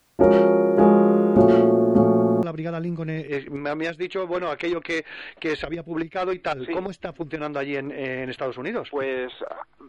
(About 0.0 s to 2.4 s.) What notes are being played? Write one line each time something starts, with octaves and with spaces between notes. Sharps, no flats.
F3 G#3 C#4 F#4 A#4
F3 G#3 C#4 F#4 A#4
A#2 F3 A3 C#4 F#4
A#2 F3 A3 C#4 F#4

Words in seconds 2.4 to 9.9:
la Brigada Lincoln? Eh, eh, me me has dicho, bueno, aquello que, que se había publicado y tal. ¿Cómo está funcionando allí en, en Estados Unidos? Pues